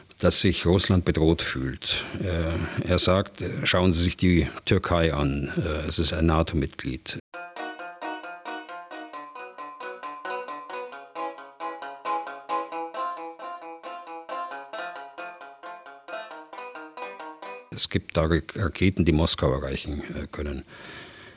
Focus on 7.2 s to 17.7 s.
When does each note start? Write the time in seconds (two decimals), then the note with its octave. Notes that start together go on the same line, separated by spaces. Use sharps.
7.34 F3
7.56 A#3 D#4 F#4
7.79 F3
8.02 A#3 D#4 F#4
8.23 F3
8.45 A#3 D#4 F#4
8.69 F3
8.91 A#3 D#4 F#4
9.13 D3
9.35 F#3 B3
9.58 D3
9.80 F#3 B3
10.03 D3
10.25 F#3 B3
10.48 D3
10.70 F#3 B3
10.92 C#3
11.15 E3 G#3 C#4
11.38 C#3
11.60 E3 G#3 C#4
11.82 C#3
12.05 E3 G#3 C#4
12.27 C#3
12.49 E3 G#3 C#4
12.72 E3
12.94 A3 C4 F4
13.17 E3
13.39 A3
13.42 C4 F4
13.62 E3
13.83 A3 C4 F4
14.07 E3
14.29 A3 C4 F4
14.51 C#3
14.73 A3
14.78 F3
14.96 C#3
15.18 F3 A3
15.41 C#3
15.63 F3 A3
15.86 C#3
16.08 F3 A3
16.31 D#3
16.53 G3
16.58 B3
16.75 D#3
16.97 G3 B3
17.20 D#3
17.42 G3 B3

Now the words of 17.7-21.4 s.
Es gibt da Raketen, die Moskau erreichen äh, können.